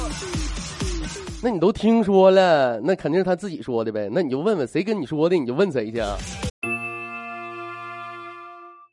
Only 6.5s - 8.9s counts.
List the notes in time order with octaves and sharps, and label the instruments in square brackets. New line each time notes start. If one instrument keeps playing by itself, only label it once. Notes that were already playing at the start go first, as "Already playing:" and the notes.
[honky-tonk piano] A#2 [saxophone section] F4 [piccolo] D6 [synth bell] E7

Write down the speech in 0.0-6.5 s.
那你都听说了，那肯定是他自己说的呗。那你就问问谁跟你说的，你就问谁去。